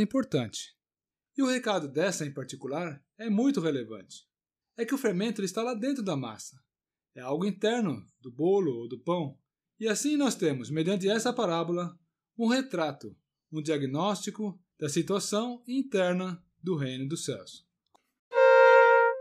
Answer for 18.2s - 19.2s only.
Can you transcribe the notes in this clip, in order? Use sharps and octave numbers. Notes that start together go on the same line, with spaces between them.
A#4 C5